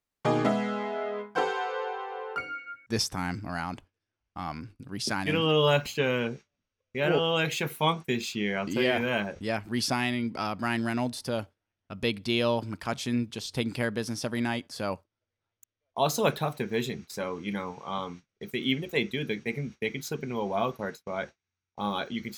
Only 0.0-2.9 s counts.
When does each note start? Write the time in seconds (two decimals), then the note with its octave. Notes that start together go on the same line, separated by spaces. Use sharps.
0.25 B2 D#3 A#3 G#4 D#5
0.45 G#3 B3 G#4 E5
1.35 G4 A4 B4 C5 F#5 G6
2.36 F6 C#7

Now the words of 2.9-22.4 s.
this time around. Um, re-signing. Get a little extra. You got a little extra funk this year. I'll tell Yeah. you that. Yeah, re-signing uh, Bryan Reynolds to a big deal. McCutcheon just taking care of business every night. So also a tough division. So you know, um, if they even if they do, they, they can they can slip into a wild card spot. Uh, you can